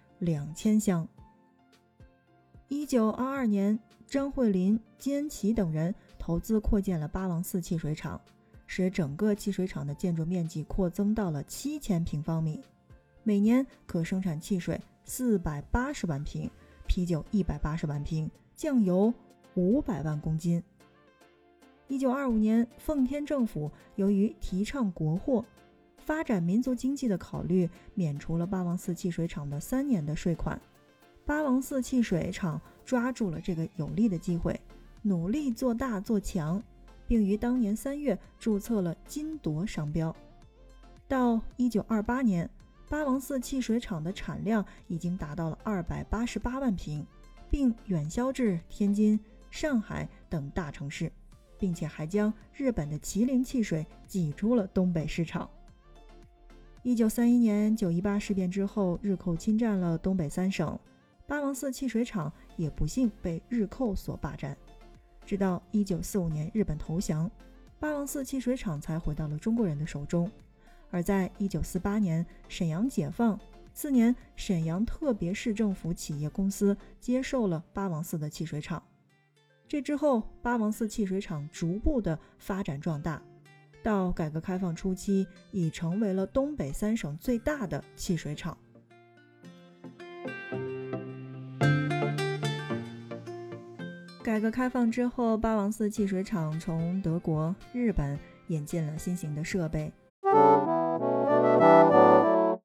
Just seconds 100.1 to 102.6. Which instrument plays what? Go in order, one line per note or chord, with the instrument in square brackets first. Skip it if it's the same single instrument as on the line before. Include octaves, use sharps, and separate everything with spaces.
[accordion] G4
C#3 G3 D4 A4
E3 B3 E4
B2 A3 C#4
B2 A3 D4 D5
E5
E3 G3 D4 E5
A2 F#3 B3 D4 D5
F#3 A3 E4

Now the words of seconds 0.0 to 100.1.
两千箱。一九二二年，张惠林、金恩奇等人投资扩建了八王寺汽水厂，使整个汽水厂的建筑面积扩增到了七千平方米，每年可生产汽水四百八十万瓶，啤酒一百八十万瓶，酱油五百万公斤。一九二五年，奉天政府由于提倡国货、发展民族经济的考虑，免除了八王寺汽水厂的三年的税款。八王寺汽水厂抓住了这个有利的机会，努力做大做强，并于当年三月注册了金铎商标。到一九二八年，八王寺汽水厂的产量已经达到了二百八十八万瓶，并远销至天津、上海等大城市，并且还将日本的麒麟汽水挤出了东北市场。一九三一年九一八事变之后，日寇侵占了东北三省。八王寺汽水厂也不幸被日寇所霸占，直到一九四五年日本投降，八王寺汽水厂才回到了中国人的手中。而在一九四八年沈阳解放，次年沈阳特别市政府企业公司接受了八王寺的汽水厂。这之后，八王寺汽水厂逐步的发展壮大，到改革开放初期，已成为了东北三省最大的汽水厂。改革开放之后，八王寺汽水厂从德国、日本引进了新型的设备，